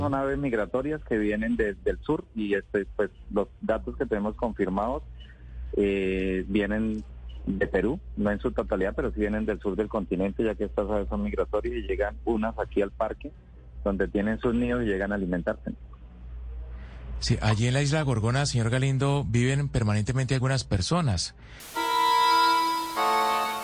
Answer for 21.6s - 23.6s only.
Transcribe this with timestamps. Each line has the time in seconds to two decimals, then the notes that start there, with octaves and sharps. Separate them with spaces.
21.75 E4 A#4 B5
22.96 A3 F4 C#5 D#5 F#5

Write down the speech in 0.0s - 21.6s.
son aves migratorias que vienen desde el sur y este, pues los datos que tenemos confirmados eh, vienen de Perú, no en su totalidad, pero sí vienen del sur del continente, ya que estas aves son migratorias y llegan unas aquí al parque, donde tienen sus nidos y llegan a alimentarse. Sí, allí en la isla Gorgona, señor Galindo, viven permanentemente algunas personas,